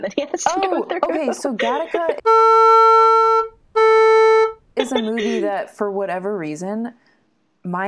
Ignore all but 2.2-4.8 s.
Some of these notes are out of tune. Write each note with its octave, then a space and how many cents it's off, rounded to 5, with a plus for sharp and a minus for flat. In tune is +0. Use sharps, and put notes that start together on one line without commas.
A4 +35
A4 +10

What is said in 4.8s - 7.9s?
is a movie that, for whatever reason, my